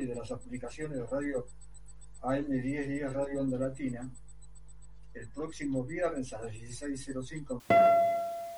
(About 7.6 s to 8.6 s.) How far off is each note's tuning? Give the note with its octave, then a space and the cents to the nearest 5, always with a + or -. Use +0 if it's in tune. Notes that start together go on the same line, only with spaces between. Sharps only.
F5 -45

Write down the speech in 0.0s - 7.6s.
y de las aplicaciones de radio AM1010 Radio Onda Latina, el próximo viernes a las 16.05